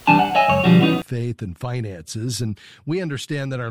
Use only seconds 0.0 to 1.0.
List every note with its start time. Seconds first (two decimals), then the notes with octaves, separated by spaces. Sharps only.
0.07 C2 E3 G3 D4 G#5 A5
0.19 F#5
0.35 C#5 D#5 E5 G#5
0.48 C#2 F#2 C#5
0.64 B2 D3 F3 G3 F#4
0.81 E3 B3 C#4 D#4